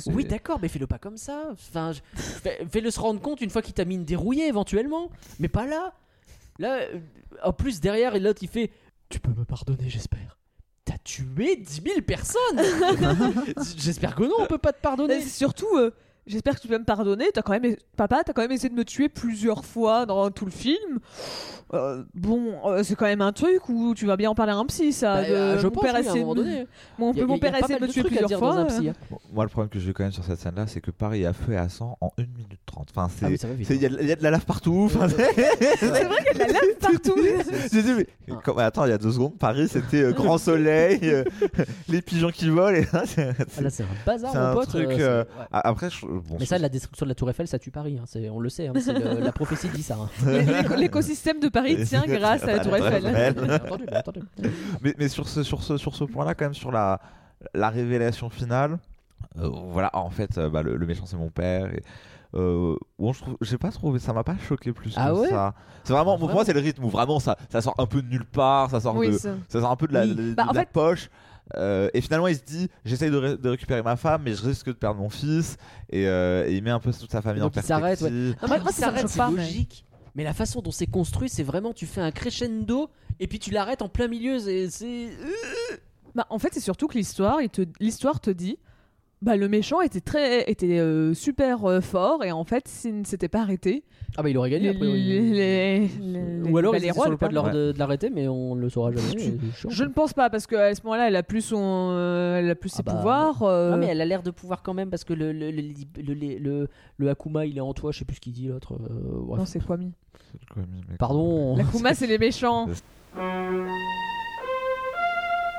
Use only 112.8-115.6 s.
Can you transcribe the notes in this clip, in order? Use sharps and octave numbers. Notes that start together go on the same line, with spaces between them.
F#3
A#5
C5
F5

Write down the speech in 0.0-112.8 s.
Oui, d'accord, mais fais-le pas comme ça. Enfin, je- fais- fais-le se rendre compte une fois qu'il t'a mis une dérouillée éventuellement. Mais pas là. Là, euh, en plus, derrière, l'autre, il fait Tu peux me pardonner, j'espère. T'as tué 10 000 personnes J'espère que non, on peut pas te pardonner. Et surtout, euh, j'espère que tu vas me pardonner. T'as quand même, papa, t'as quand même essayé de me tuer plusieurs fois dans tout le film. Euh, bon, euh, c'est quand même un truc où tu vas bien en parler à un psy, ça. Bah, de- euh, je mon pense, père oui, à un moment donné. Mon, père a essayé de me tuer à plusieurs fois. dans un psy. hein. Bon, moi, le problème que j'ai quand même sur cette scène-là, c'est que Paris a feu et à sang en 1 minute 30. Enfin, c'est. Ah c'est- Il y, a de- il y a de la lave partout. Enfin, C'est vrai qu'il y a de la lave partout. J'ai dit, mais Ah. comme- attends, il y a deux secondes, Paris c'était euh, grand soleil, euh, les pigeons qui volent. Et là, c'est Ah, là, c'est un bazar, mon pote. Après, je- bon, Mais ça, la destruction de la Tour Eiffel, ça tue Paris. hein. C'est- On le sait. hein. C'est le- la prophétie dit ça. hein. L'éco- L'écosystème de Paris tient grâce à la Tour Eiffel. Entendu, entendu. mais, mais sur ce, sur ce, sur ce point-là, quand même, sur la, la révélation finale, euh, voilà, en fait, euh, bah, le, le méchant c'est mon père. Et, euh, bon, je trouve, j'ai pas trouvé, ça m'a pas choqué plus Ah que ouais ça. C'est vraiment, Ah, pour vraiment moi, c'est le rythme où vraiment ça, ça sort un peu de nulle part, ça sort Oui, de, ça- ça sort un peu de la, Oui. de Bah, en la fait- poche. Euh, et finalement, il se dit j'essaye de, ré- de récupérer ma femme, mais je risque de perdre mon fils. Et, euh, et il met un peu toute sa famille Donc en il s'arrête, perspective. Non, moi, s'arrête, c'est pas, mais- logique. Mais la façon dont c'est construit, c'est vraiment tu fais un crescendo et puis tu l'arrêtes en plein milieu. C'est c'est- Bah, en fait, c'est surtout que l'histoire, te- l'histoire te dit, bah, le méchant était très, était euh, super euh, fort et en fait, s'il ne s'était pas arrêté, ah bah il aurait gagné les, après. oui. les- les- Ou alors bah, ils les étaient rois sur le point de, leur- de- de l'arrêter, mais on le saura jamais. Je- ne pense pas parce qu'à ce moment-là, elle a plus son, euh, elle a plus Ah ses bah, pouvoirs. euh, Ah, mais elle a l'air de pouvoir quand même parce que le, le, le, le, le- le- le Akuma il est en toi, je sais plus ce qu'il dit l'autre. euh. Non, c'est quoi mi Quoi, mais- Pardon. La Kuma, c'est les méchants.